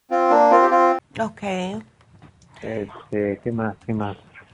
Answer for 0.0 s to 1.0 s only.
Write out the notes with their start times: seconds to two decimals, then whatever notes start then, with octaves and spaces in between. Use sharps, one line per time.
0.11 C4 F4
0.30 A#3 D4
0.51 C4 F4
0.62 G4
0.71 C4 F4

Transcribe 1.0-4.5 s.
Okay. Este, ¿qué más? ¿Qué más?